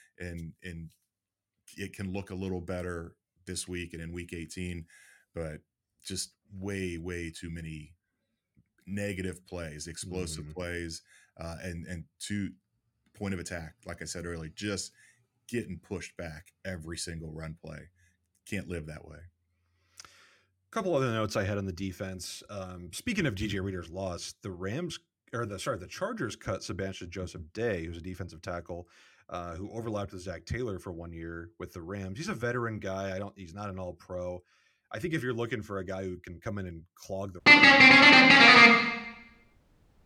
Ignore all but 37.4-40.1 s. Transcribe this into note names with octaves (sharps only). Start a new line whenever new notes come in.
D4
C#4
C4
C#4
D4
C4
C#4
A#3
B3
A#3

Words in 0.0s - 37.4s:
and and it can look a little better this week and in week 18, but just way way too many negative plays, explosive mm-hmm. plays, uh, and and to point of attack. Like I said earlier, just getting pushed back every single run play. Can't live that way. A couple other notes I had on the defense. Um, speaking of DJ Reader's loss, the Rams or the sorry, the Chargers cut Sebastian Joseph Day, who's a defensive tackle, uh, who overlapped with Zac Taylor for one year with the Rams. He's a veteran guy. I don't. He's not an All Pro. I think if you're looking for a guy who can come in and clog the